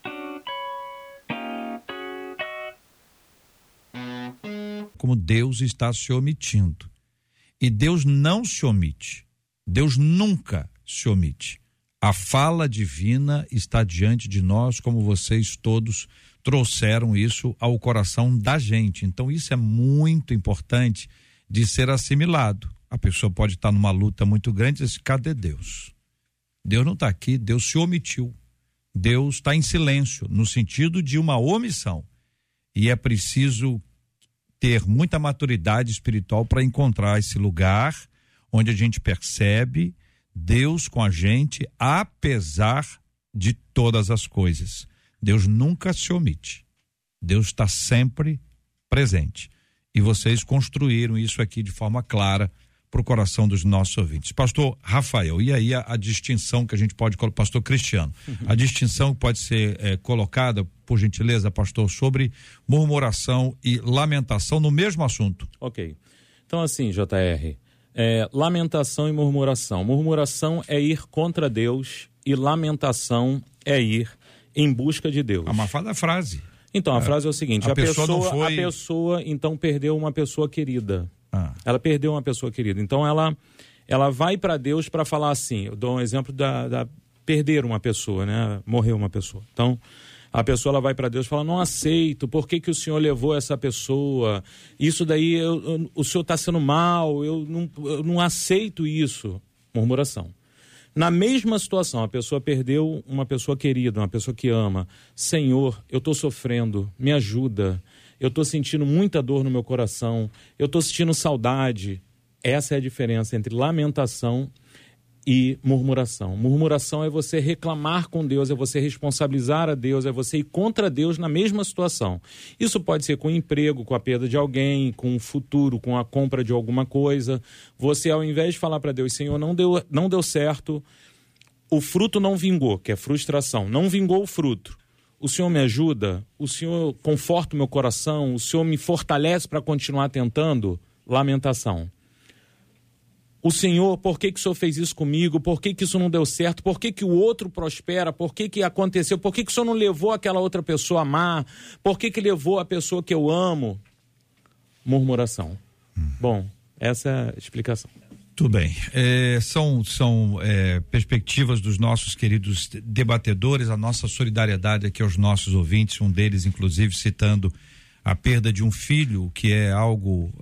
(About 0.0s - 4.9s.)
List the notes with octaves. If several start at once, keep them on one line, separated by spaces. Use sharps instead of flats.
C#4 D4 F#4
C#5 B5
A#3 C#4 D#4 F4 G4
C#4 F#4 G#4 C#5
F#4 D#5 C#6 E6
B2
G#3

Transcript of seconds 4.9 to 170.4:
como Deus está se omitindo. E Deus não se omite. Deus nunca se omite. A fala divina está diante de nós, como vocês todos trouxeram isso ao coração da gente. Então, isso é muito importante de ser assimilado. A pessoa pode estar numa luta muito grande e dizer: cadê Deus? Deus não está aqui, Deus se omitiu. Deus está em silêncio, no sentido de uma omissão. E é preciso ter muita maturidade espiritual para encontrar esse lugar onde a gente percebe Deus com a gente, apesar de todas as coisas. Deus nunca se omite. Deus está sempre presente. E vocês construíram isso aqui de forma clara para o coração dos nossos ouvintes. Pastor Rafael, e aí a, a distinção que a gente pode colocar, pastor Cristiano, uhum. a distinção que pode ser é, colocada, por gentileza, pastor, sobre murmuração e lamentação no mesmo assunto. Ok. Então, assim, JR, é, lamentação e murmuração. Murmuração é ir contra Deus e lamentação é ir em busca de Deus. A mafada é frase. Então, a é. frase é o seguinte: a, a pessoa, pessoa foi... a pessoa então perdeu uma pessoa querida. Ah. Ela perdeu uma pessoa querida. Então ela ela vai para Deus para falar assim. Eu dou um exemplo da, da perder uma pessoa, né? Morreu uma pessoa. Então a pessoa ela vai para Deus e fala: Não aceito, por que, que o Senhor levou essa pessoa? Isso daí, eu, eu, o Senhor está sendo mal, eu não, eu não aceito isso. Murmuração. Na mesma situação, a pessoa perdeu uma pessoa querida, uma pessoa que ama. Senhor, eu estou sofrendo, me ajuda. Eu estou sentindo muita dor no meu coração, eu estou sentindo saudade. Essa é a diferença entre lamentação e murmuração. Murmuração é você reclamar com Deus, é você responsabilizar a Deus, é você ir contra Deus na mesma situação. Isso pode ser com o emprego, com a perda de alguém, com o futuro, com a compra de alguma coisa. Você, ao invés de falar para Deus, Senhor, não deu, não deu certo, o fruto não vingou, que é frustração, não vingou o fruto. O Senhor me ajuda, o Senhor conforta o meu coração, o Senhor me fortalece para continuar tentando. Lamentação o Senhor, por que, que o Senhor fez isso comigo? Por que, que isso não deu certo? Por que, que o outro prospera? Por que, que aconteceu? Por que, que o Senhor não levou aquela outra pessoa a amar? Por que, que levou a pessoa que eu amo? Murmuração. Hum. Bom, essa é a explicação. Tudo bem. É, são são é, perspectivas dos nossos queridos debatedores, a nossa solidariedade aqui aos nossos ouvintes, um deles, inclusive, citando a perda de um filho, que é algo